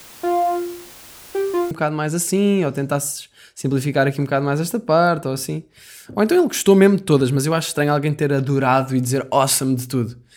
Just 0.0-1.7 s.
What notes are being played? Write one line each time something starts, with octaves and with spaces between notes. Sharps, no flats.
F4
G4
F4